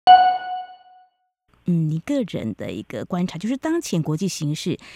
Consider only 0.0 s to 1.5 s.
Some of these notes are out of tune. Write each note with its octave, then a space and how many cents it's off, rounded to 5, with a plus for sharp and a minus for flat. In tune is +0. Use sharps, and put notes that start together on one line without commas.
F#5 -5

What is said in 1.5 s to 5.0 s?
嗯，你个人的一个观察，就是当前国际形势